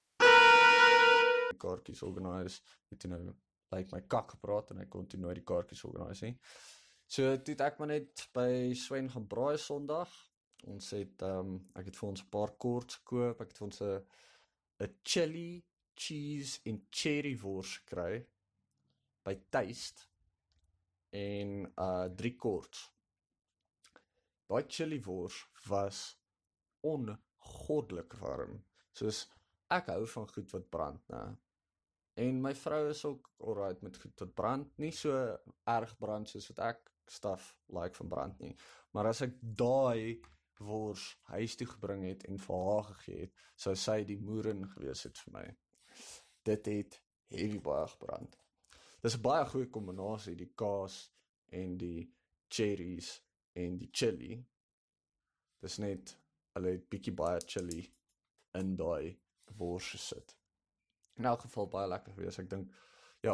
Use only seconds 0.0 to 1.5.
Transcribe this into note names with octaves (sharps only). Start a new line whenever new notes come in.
A#4 B4